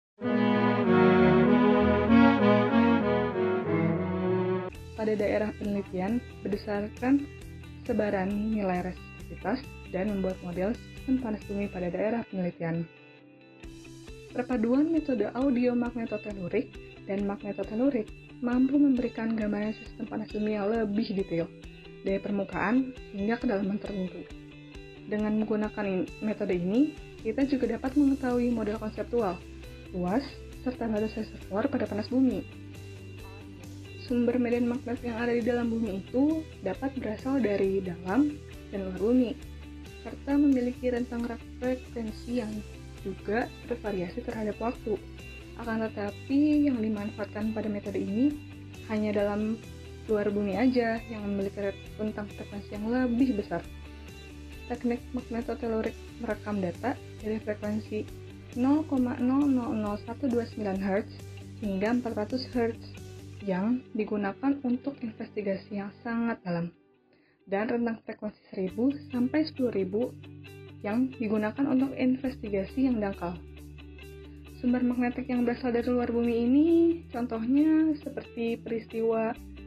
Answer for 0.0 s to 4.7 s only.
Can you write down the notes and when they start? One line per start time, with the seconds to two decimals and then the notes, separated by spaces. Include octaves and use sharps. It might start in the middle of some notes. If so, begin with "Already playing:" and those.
0.24 A#2 G#3 B3
0.55 A#2
0.86 G#2 D#3 F#3 A#3
1.17 E2 D#3
1.48 A#2 G#3 B3
1.79 E2 B2
2.10 A#2 A#3 C#4
2.41 A#2 G#3 B3
2.72 F#2 E3 A#3 C#4
3.03 E2 B2 G#3 B3
3.34 G#2 E3 F#3 A#3
3.65 G#2 D#3 E3 G#3
3.96 F#2 E3 F#3
4.27 A#2